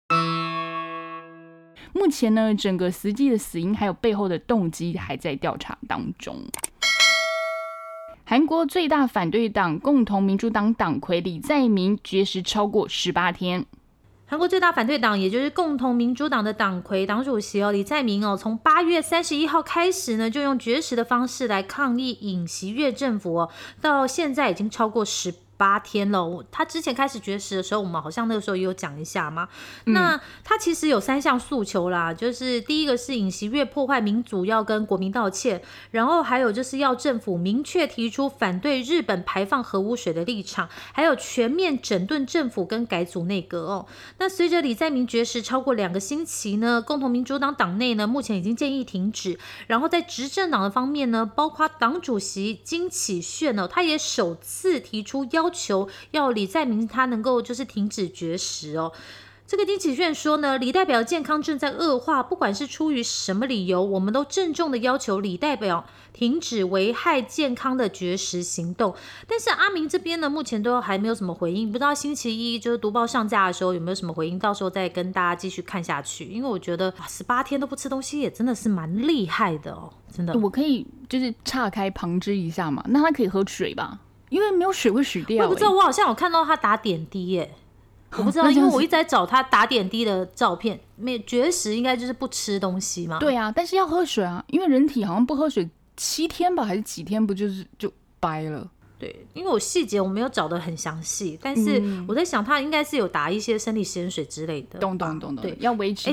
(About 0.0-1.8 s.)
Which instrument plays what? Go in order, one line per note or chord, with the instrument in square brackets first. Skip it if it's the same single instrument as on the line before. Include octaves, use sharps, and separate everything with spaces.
[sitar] E3 [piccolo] C#6 [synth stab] E6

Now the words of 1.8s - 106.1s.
目前呢，整个实际的死因还有背后的动机还在调查当中。韩国最大反对党共同民主党党魁李在明绝食超过十八天。韩国最大反对党，也就是共同民主党的党魁、党主席哦，李在明哦，从八月三十一号开始呢，就用绝食的方式来抗议尹锡悦政府哦，到现在已经超过十。八天了，他之前开始绝食的时候，我们好像那个时候也有讲一下嘛。那他其实有三项诉求啦，就是第一个是尹锡悦破坏民主，要跟国民道歉；然后还有就是要政府明确提出反对日本排放核污水的立场，还有全面整顿政府跟改组内阁哦。那随着李在明绝食超过两个星期呢，共同民主党党内呢目前已经建议停止。然后在执政党的方面呢，包括党主席金启炫呢，他也首次提出要要求，要李在明他能够就是停止绝食哦。这个丁启炫说呢，李代表健康正在恶化，不管是出于什么理由，我们都郑重的要求李代表停止危害健康的绝食行动。但是阿明这边呢，目前都还没有什么回应，不知道星期一就是读报上架的时候有没有什么回应，到时候再跟大家继续看下去。因为我觉得，十八天都不吃东西，也真的是蛮厉害的哦，真的。我可以就是岔开旁支一下嘛，那他可以喝水吧？因为没有水会死掉、欸。我不知道，我好像有看到他打点滴耶。我不知道，因为我一直在找他打点滴的照片。没绝食应该就是不吃东西嘛？对啊，但是要喝水啊，因为人体好像不喝水七天吧，还是几天，不就是就掰了？对，因为我细节我没有找的很详细，但是我在想他应该是有打一些生理食盐水之类的吧。懂懂懂懂，对，要维持哎。